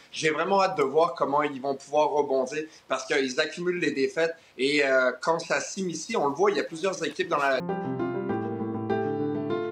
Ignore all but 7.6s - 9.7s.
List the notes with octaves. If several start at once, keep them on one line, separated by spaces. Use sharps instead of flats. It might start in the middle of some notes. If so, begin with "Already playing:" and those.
Already playing: F3
G3 G4
C3
C3 F4
G3
A2 G4
A#3
A2
A2
A3 G4
D3
D3
A3
A3 F4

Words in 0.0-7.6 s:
J'ai vraiment hâte de voir comment ils vont pouvoir rebondir parce qu'ils accumulent les défaites et euh, quand ça s'immisce, on le voit, il y a plusieurs équipes dans la,